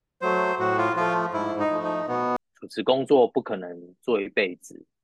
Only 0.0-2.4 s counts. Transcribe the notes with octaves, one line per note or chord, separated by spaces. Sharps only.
F#3 A3 C5
A2 F#4
F4
F3 A3 F4
G#2 E4
D#4
F3 A3
D#4
B2 B3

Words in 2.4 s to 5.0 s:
主持工作不可能做一辈子，